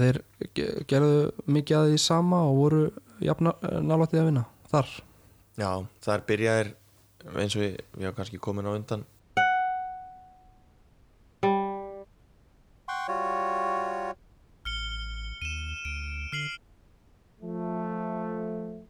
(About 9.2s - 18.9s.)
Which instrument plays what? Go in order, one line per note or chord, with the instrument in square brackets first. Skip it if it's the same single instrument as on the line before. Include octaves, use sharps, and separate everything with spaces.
[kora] F#5
G3
[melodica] F#5 G5 C6 C#6
G3 F4 F#4 C#5
[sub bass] A1 [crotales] F6 C#7 G7
[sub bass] D#2 [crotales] D#7 E7
[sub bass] D2 [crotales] D7
[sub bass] D3 [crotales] F6 C7 F#7
[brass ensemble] F3 A3